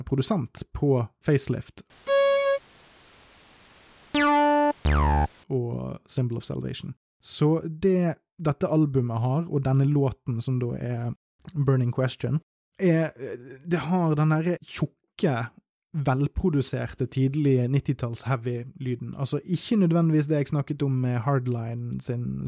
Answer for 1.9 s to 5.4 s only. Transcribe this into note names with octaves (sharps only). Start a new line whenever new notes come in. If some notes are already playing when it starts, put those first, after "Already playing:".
C#5
D4
D2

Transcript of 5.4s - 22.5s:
og Symbol of Salvation. Så det dette albumet har, og denne låten som da er Burning Question, er Det har den derre tjukke velproduserte, tidlige 90-talls-heavy-lyden. Altså ikke nødvendigvis det jeg snakket om med Hardline sin,